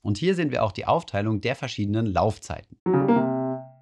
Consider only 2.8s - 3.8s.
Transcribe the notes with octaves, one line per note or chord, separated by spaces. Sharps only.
F#3
C#3
G3
A#3
C3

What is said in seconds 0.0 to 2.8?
Und hier sehen wir auch die Aufteilung der verschiedenen Laufzeiten.